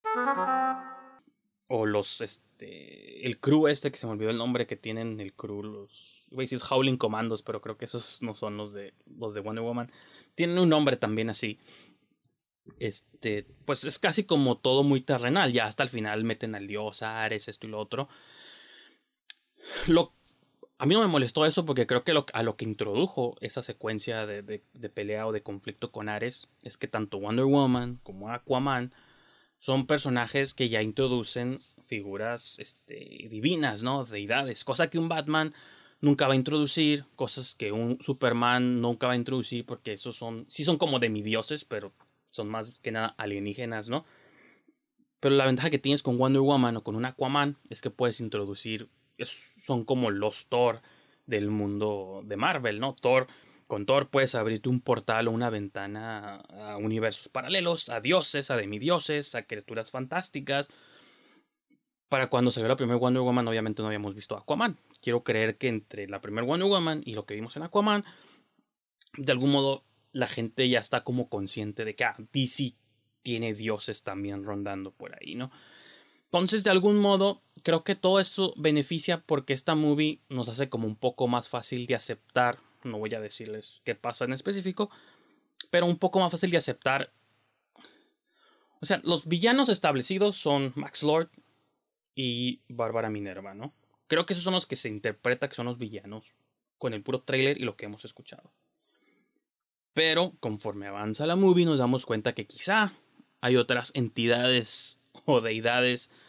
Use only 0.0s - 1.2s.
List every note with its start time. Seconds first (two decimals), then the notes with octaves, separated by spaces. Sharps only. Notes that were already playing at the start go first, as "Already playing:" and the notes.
0.05 A4
0.15 B3
0.26 C#4
0.36 F#3
0.46 C4